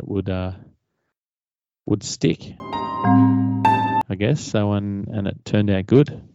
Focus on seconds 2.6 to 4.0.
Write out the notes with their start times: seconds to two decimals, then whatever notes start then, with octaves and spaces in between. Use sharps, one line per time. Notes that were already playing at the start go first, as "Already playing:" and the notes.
Already playing: C6
2.73 A#5
3.04 A2 G3 C4
3.65 A5